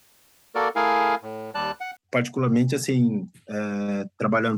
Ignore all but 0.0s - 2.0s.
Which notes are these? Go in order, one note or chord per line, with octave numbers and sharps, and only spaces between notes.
A#3 F#4 A4 A#4 D5
A3 E4 G#4 A#4 F5 G#5
A2
D#2 G3 D5 A5 F#6
F#5